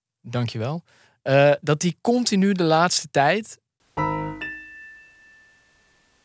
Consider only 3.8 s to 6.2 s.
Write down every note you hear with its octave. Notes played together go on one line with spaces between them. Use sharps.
G#1 A#5 B5 E6 B6
A6 E7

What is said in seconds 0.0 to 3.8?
dankjewel, eh dat die continu de laatste tijd